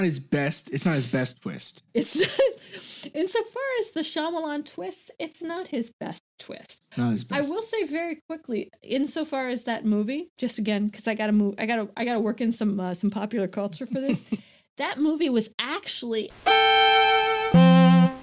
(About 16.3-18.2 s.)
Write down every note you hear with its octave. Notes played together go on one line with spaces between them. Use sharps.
A4 G5
F3 C4